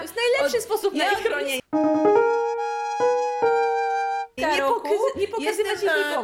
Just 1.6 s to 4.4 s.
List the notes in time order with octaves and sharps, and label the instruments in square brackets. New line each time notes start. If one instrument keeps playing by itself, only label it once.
[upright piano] D#4 [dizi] G#5
[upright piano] D#4
D#4
G#4
A#4
[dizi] G#5
[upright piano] B4
[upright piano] A#4 [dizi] G5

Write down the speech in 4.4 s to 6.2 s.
Nie, pokazy, nie pokazywać ich na, nikomu.